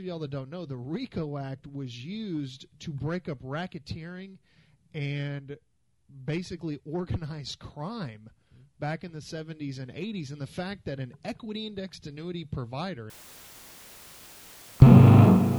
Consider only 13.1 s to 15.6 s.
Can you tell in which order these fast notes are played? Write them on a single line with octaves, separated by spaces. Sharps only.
C3 A#3 F#3 G#2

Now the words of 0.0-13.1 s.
of y'all that don't know, the RICO Act was used to break up racketeering and basically organized crime back in the 70s and 80s. And the fact that an equity indexed annuity provider